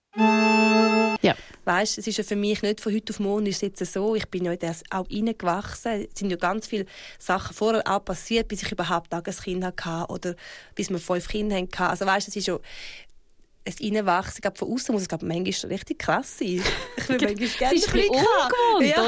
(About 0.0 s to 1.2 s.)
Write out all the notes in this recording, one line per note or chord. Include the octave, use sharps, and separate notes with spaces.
A3 G#4 A5